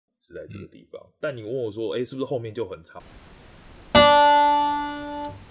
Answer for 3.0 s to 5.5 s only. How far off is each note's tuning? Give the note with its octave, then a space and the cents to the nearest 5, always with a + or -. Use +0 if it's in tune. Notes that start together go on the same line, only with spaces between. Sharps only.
D4 -10